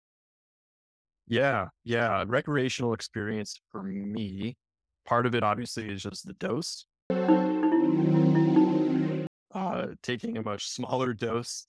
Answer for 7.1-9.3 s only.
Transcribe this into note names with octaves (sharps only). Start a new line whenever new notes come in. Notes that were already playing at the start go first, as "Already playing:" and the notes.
Already playing: F#3 C4 F#4 A4 C5
D#4
D#4
D#3 F#3 C4 E4
E4
E4
D#4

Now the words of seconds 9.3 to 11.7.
uh, taking a much smaller dose.